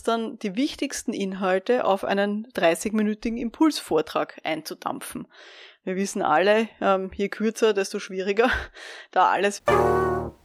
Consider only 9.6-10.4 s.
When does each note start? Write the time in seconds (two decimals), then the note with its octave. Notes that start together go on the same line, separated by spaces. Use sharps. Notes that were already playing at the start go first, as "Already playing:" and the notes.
9.68 D#2 A#2 F#4 G#4 D5